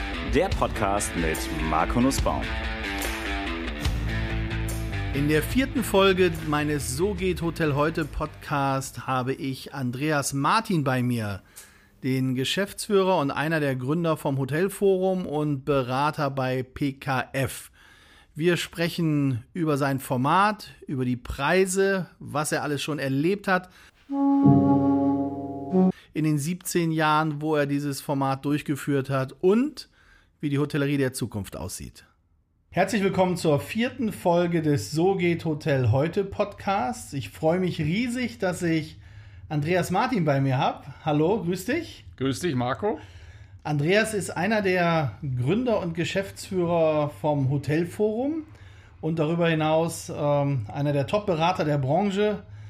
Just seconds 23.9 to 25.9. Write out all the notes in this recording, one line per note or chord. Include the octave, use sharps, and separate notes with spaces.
C#4
G2 C#3
F#3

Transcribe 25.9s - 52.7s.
in den 17 Jahren, wo er dieses Format durchgeführt hat und wie die Hotellerie der Zukunft aussieht. Herzlich willkommen zur vierten Folge des So geht Hotel heute Podcasts. Ich freue mich riesig, dass ich Andreas Martin bei mir habe. Hallo, grüß dich. Grüß dich, Marco. Andreas ist einer der Gründer und Geschäftsführer vom Hotelforum und darüber hinaus ähm, einer der Top-Berater der Branche